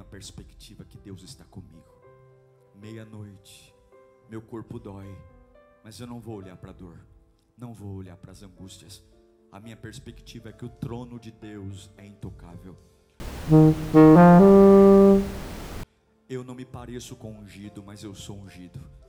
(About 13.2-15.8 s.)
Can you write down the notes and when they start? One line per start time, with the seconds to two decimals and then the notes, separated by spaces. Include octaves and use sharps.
13.50 D#3
13.94 D#3
14.16 F3
14.39 G3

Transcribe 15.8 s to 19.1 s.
Eu não me pareço com ungido, mas eu sou ungido.